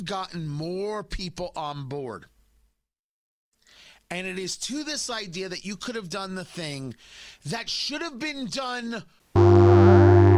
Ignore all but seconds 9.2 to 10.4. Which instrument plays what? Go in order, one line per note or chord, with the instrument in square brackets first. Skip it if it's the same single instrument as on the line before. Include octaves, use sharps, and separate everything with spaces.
[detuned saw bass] G2 [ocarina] F4